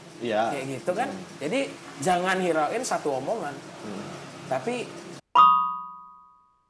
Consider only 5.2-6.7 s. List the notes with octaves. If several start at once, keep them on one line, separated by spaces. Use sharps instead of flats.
B5 C#6 D#6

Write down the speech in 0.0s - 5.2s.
Iya. kayak gitu kan. Jadi jangan hirauin satu omongan. Tapi